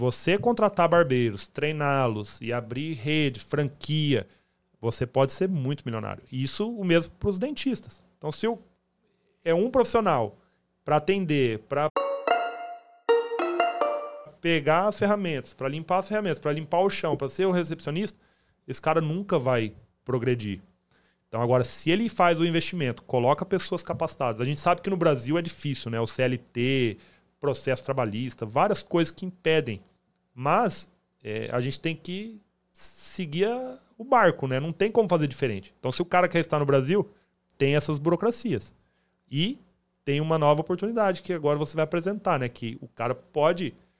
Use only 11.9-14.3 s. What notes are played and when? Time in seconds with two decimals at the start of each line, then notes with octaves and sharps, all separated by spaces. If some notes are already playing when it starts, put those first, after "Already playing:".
11.96 C#5
12.27 E5 F5
13.09 A#4
13.39 F4 E5
13.60 F5
13.81 D5